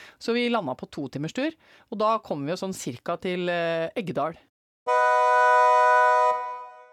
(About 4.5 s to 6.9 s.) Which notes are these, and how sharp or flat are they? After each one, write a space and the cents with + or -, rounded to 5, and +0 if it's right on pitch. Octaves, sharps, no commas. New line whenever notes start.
B4 +5 D#5 +0 F#5 +5